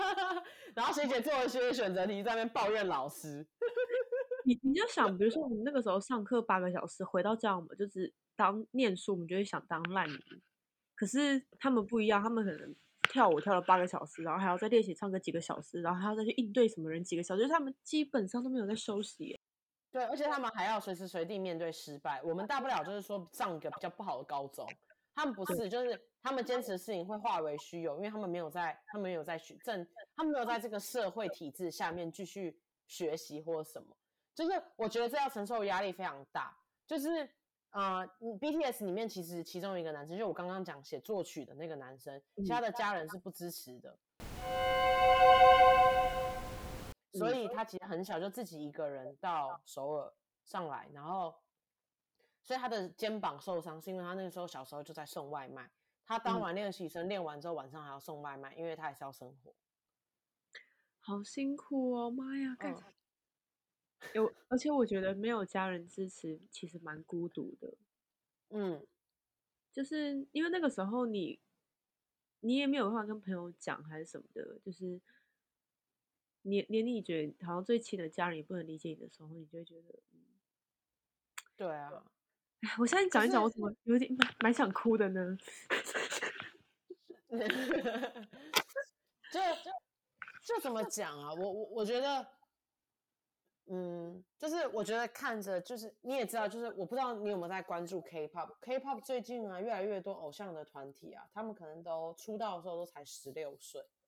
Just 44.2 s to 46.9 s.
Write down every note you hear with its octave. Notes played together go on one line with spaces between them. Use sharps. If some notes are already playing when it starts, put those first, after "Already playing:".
C5 F#5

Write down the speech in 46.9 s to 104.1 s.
所以他其实很小就自己一个人到首尔上来，然后。所以他的肩膀受伤，是因为他那个时候小时候就在送外卖。他当完练习生练完之后，晚上还要送外卖，因为他还是要生活。好辛苦哦，妈呀！干有、嗯，而且我觉得没有家人支持，其实蛮孤独的。嗯，就是因为那个时候你，你也没有办法跟朋友讲还是什么的，就是你连你觉得好像最亲的家人也不能理解你的时候，你就会觉得，嗯，对啊。我现在讲一讲，我怎么有点蛮蛮想哭的呢？就就就怎么讲啊？我我我觉得 嗯，就是我觉得看着，就是你也知道，就是我不知道你有没有在关注 K-pop，K-pop 最近啊，越来越多偶像的团体啊，他们可能都出道的时候都才十六岁。